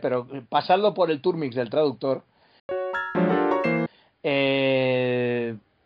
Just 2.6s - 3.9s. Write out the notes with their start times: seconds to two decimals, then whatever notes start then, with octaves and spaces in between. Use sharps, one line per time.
2.69 F#4 C#5
2.93 A#5 E6 F6 G#6 A6
3.15 F3 F#3 G#3 D4 C5 C#5
3.29 D4 F4 G4 A4 A#4 F#5
3.51 F#4 C#5 A#5 C#6
3.64 E3 A#3 C5 C7 E7